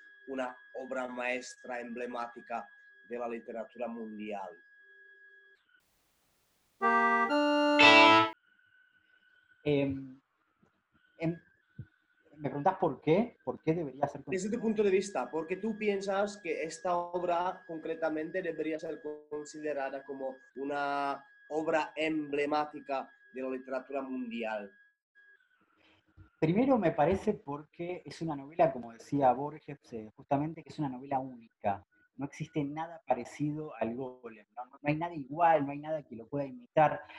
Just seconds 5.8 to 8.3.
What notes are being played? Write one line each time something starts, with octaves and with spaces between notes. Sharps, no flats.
A#3 G4
D4 F6
E4 A4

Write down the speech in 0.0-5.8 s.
una obra maestra emblemática de la literatura mundial?